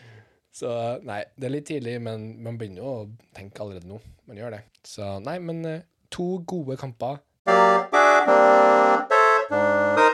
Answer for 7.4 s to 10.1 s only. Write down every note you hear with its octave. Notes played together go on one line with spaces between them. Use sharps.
F#3 A#3 G4 D5 F5
D4 F#4 G#4 E5 D6
G3 A#3 C4 D4
A4 C5 C#5 E5
G#2 D4
D#4 A#4 C5 D#6